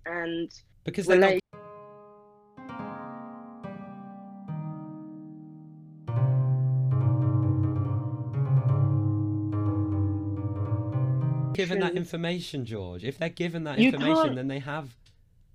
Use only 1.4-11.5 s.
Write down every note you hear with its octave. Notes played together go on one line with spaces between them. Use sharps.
G#3
C4
A#3
G#3
G3
D#3
A#2
C3
G#2
A#2
G#2
G2
G#2
G#2
A#2
C#3
C3
A#2
G#2
G#2
G2
G2
A#2
G#2
A#2
C3
D#3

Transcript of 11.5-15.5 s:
given that information, George. If they're given that You information, can't- then they have.